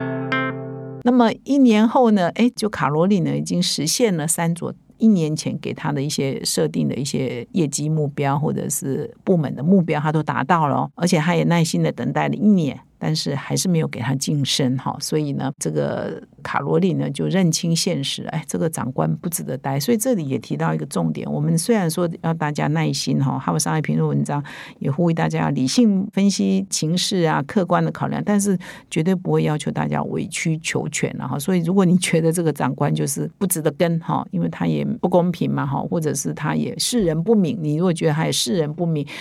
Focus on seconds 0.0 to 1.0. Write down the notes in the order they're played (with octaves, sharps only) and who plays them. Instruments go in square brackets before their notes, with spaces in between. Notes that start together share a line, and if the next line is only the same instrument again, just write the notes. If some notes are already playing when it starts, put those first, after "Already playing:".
Already playing: [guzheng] C3 E3 A3
[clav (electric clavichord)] C4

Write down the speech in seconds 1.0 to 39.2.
那么一年后呢，哎，就卡罗里呢已经实现了三卓。一年前给他的一些设定的一些业绩目标，或者是部门的目标，他都达到了，而且他也耐心的等待了一年。但是还是没有给他晋升哈，所以呢，这个卡罗里呢就认清现实，哎，这个长官不值得待。所以这里也提到一个重点，我们虽然说要大家耐心哈，还有商业评论文章也呼吁大家要理性分析情势啊，客观的考量，但是绝对不会要求大家委曲求全了哈。所以如果你觉得这个长官就是不值得跟哈，因为他也不公平嘛哈，或者是他也世人不明，你如果觉得他也世人不明，